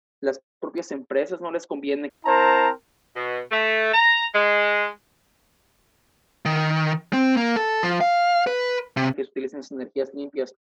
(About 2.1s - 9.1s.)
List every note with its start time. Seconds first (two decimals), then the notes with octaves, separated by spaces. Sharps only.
2.25 C4 E4 A#4 C5 A5 A#5
3.16 B2
3.51 A3
3.93 A#5
4.35 G#3
6.45 D#3
7.13 C4
7.37 A#3
7.56 A4
7.83 F3
8.01 F5
8.47 B4
8.97 C3